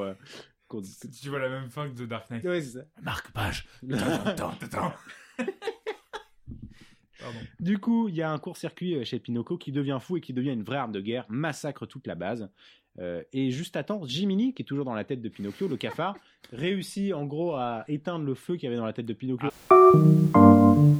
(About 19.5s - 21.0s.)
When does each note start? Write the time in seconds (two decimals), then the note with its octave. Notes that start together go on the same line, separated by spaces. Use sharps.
19.71 F#4 E5 D6
19.94 D#3 F#3
20.34 G2 A#3 D4 F5 C6
20.77 D3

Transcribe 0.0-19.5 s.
euh, qu'on- tu vois la même fin que de Dark Knight. Ouais, c'est ça. Marque-page. Attends, attends. Pardon. Du coup, il y a un court-circuit euh, chez Pinocchio qui devient fou et qui devient une vraie arme de guerre, massacre toute la base. Euh, et juste à temps, Jiminy, qui est toujours dans la tête de Pinocchio, le cafard, réussit en gros à éteindre le feu qu'il y avait dans la tête de Pinocchio